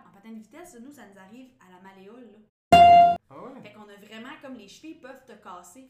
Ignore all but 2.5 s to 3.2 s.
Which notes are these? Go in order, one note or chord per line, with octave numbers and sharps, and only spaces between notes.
F5